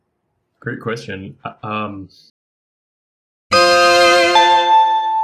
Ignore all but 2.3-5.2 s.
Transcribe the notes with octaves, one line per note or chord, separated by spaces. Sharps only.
F4 C5 D#6
A5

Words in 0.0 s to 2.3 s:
Great question. Uh, um,